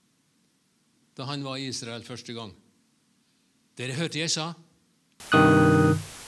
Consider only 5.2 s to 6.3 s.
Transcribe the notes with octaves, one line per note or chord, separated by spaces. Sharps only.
G2 C3 D#3 D#6 F#6